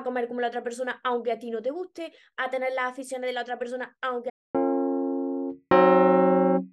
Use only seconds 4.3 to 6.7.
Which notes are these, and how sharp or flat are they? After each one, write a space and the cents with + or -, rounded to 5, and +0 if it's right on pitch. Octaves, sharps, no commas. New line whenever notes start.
C#4 -40 F4 +0 A#4 -45
F#3 +0 C4 +30 D#4 +15